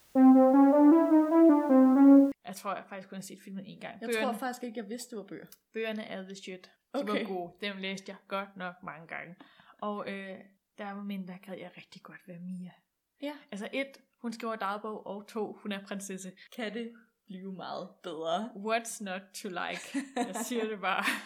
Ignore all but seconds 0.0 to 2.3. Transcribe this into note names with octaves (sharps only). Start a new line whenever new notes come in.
C4
C4
C#4
D4
E4
D#4
E4
D4
C4
C#4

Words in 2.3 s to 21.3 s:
Jeg tror, jeg faktisk kun har set filmen en gang. Jeg Bøgerne, tror faktisk ikke, jeg vidste, det var bøger. bøgerne er the shit. De Okay. var gode. Dem læste jeg godt nok mange gange. Og øh, der var mindre, der gad jeg rigtig godt være Mia. Ja. Altså et, hun skriver dagbog, og to, hun er prinsesse. Kan det blive meget bedre? What's not to like? Jeg siger det bare.